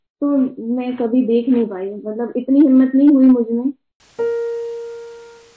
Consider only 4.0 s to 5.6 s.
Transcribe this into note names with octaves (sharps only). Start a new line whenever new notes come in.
A#4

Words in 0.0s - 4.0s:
तो मैं कभी देख नहीं पाई। मतलब इतनी हिम्मत नहीं हुई मुझमें